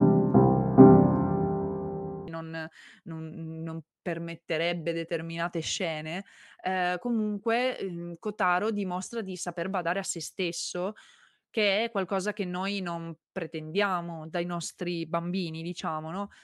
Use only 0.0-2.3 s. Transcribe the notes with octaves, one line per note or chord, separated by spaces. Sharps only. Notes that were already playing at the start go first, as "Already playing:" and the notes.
Already playing: C3 G3 D4
C2
C3 G3 D4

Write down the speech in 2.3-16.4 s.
non non non permetterebbe determinate scene, ehm, comunque, ehm, Kotaro dimostra di saper badare a se stesso, che è qualcosa che noi non pretendiamo dai nostri bambini, diciamo, no,